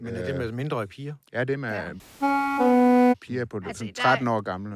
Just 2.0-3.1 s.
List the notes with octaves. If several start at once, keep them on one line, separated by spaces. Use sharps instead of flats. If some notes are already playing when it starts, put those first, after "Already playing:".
C#4
B3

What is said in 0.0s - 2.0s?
Men er det med mindre piger? Ja, det med Ja.